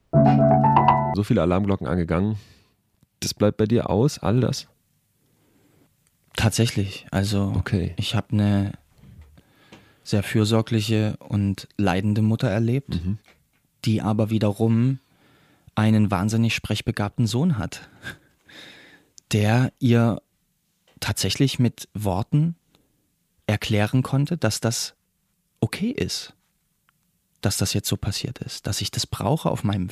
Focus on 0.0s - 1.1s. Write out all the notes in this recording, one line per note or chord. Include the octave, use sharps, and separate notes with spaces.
C#2 C#3 A3 C#4 E5
F#5
E5
F#5
A5
B5
B5